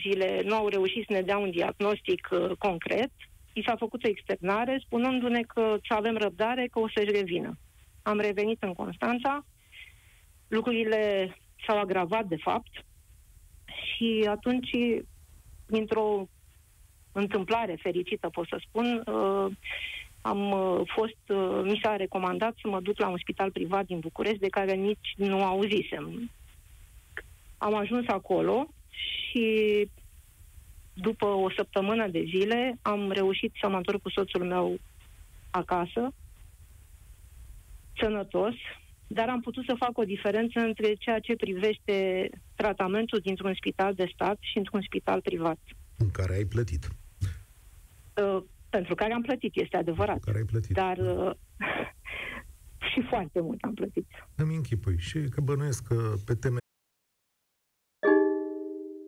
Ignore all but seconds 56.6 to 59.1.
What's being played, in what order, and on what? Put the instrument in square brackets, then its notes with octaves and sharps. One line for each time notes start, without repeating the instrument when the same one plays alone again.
[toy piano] D#4 G4 G#4 D#5